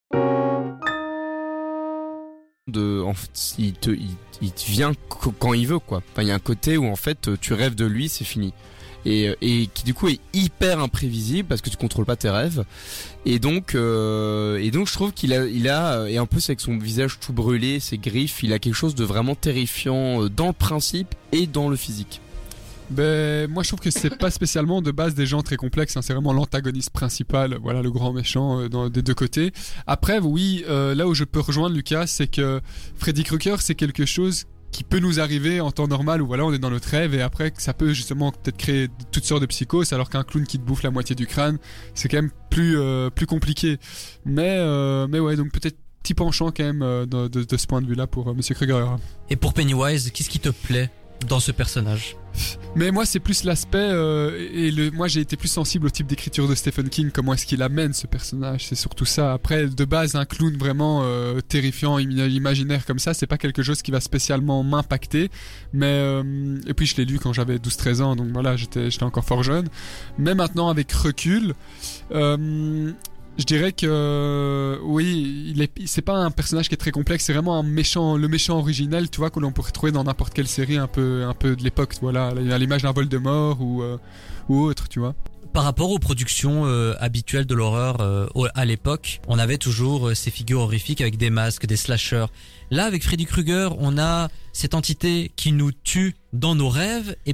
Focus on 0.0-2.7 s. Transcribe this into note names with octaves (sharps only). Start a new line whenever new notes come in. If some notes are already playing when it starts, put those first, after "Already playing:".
C3 C#4 F#4 A#4
D#4 D#6 A6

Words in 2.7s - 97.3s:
de, en fait, il te, il, il te vient qu- quand il veut quoi. Enfin, il y a un côté où en fait tu rêves de lui, c'est fini. Et, et qui du coup est hyper imprévisible parce que tu contrôles pas tes rêves. Et donc, euh, et donc je trouve qu'il a, il a, et en plus avec son visage tout brûlé, ses griffes, il a quelque chose de vraiment terrifiant euh, dans le principe et dans le physique. Ben, moi je trouve que c'est pas spécialement de base des gens très complexes, hein, c'est vraiment l'antagoniste principal, voilà le grand méchant euh, dans, des deux côtés. Après, oui, euh, là où je peux rejoindre Lucas, c'est que Freddy Krueger c'est quelque chose qui peut nous arriver en temps normal où voilà on est dans notre rêve et après ça peut justement peut-être créer toutes sortes de psychoses alors qu'un clown qui te bouffe la moitié du crâne c'est quand même plus euh, plus compliqué. Mais euh, mais ouais donc peut-être petit penchant quand même euh, de, ce point de vue là pour euh, Monsieur Krueger Et pour Pennywise, qu'est-ce qui te plaît? Dans ce personnage Mais moi, c'est plus l'aspect euh, et le. Moi, j'ai été plus sensible au type d'écriture de Stephen King. Comment est-ce qu'il amène ce personnage C'est surtout ça. Après, de base, un clown vraiment euh, terrifiant, im- imaginaire comme ça, c'est pas quelque chose qui va spécialement m'impacter. Mais euh, et puis, je l'ai lu quand j'avais 12-13 ans, donc voilà, j'étais encore fort jeune. Mais maintenant, avec recul. Je dirais que oui, est, c'est pas un personnage qui est très complexe, c'est vraiment un méchant, le méchant originel, tu vois, que l'on pourrait trouver dans n'importe quelle série un peu, un peu de l'époque, voilà, à l'image d'un Voldemort ou euh, ou autre, tu vois. par rapport aux productions euh, habituelles de l'horreur euh, à l'époque, on avait toujours euh, ces figures horrifiques avec des masques, des slashers. Là, avec Freddy Krueger, on a cette entité qui nous tue dans nos rêves et